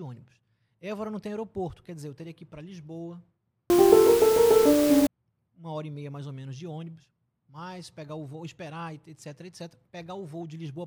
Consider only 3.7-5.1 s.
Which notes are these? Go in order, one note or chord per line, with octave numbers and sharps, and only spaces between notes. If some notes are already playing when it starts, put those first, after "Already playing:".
Already playing: F4
G4
A4
A#4
A4
A#4
A4
D4
C#4